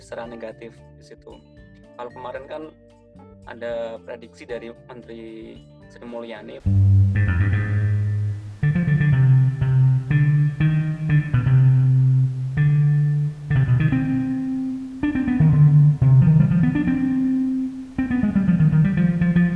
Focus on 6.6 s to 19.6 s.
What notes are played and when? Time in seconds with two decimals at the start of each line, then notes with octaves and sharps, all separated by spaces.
6.66 G2
7.15 G#2
7.27 F2
7.40 G2
7.52 G#2
8.63 D3
8.75 F3
8.87 D3
9.00 D3
9.12 C3
9.61 C3
10.10 D3
10.60 D#3
11.09 D3
11.34 B2
11.46 C3
12.57 D3
13.50 D3
13.55 C3
13.68 B2
13.80 D#3
13.92 C4
15.03 D4
15.15 C4
15.28 B3
15.40 D#3
15.52 D3
16.01 C3
16.22 F3
16.26 D#3
16.40 G3
16.51 F3
16.63 B3
16.75 D4
16.87 C4
17.98 C4
18.11 B3
18.23 G#3
18.35 G3
18.48 F3
18.60 D#3
18.72 D#3
18.84 G3
18.97 F3
19.21 F3
19.36 F3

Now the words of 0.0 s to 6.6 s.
secara negatif di situ. Kalau kemarin kan ada prediksi dari Menteri Sri Mulyani